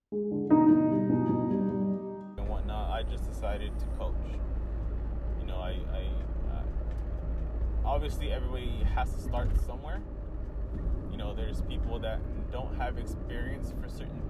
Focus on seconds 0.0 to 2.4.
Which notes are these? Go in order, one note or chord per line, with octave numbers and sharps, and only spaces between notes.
G#3
D3
B2 D#4
B2
G3
B2
B2
G3
G3